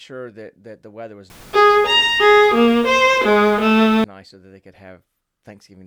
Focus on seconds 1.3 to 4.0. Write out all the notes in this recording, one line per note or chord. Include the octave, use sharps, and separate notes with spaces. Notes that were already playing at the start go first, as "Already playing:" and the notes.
G#4
A#5
G#4
A#3
C5
G#3
A3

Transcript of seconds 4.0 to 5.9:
nice so that they could have Thanksgiving